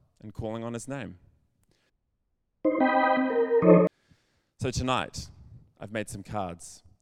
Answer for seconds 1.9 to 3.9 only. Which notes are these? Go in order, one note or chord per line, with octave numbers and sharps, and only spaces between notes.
D#4 C5
C4 D#5 G5 B5
A#4
F3 D#4 A4 C5 C#5 D#5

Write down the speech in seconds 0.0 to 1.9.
and calling on his name.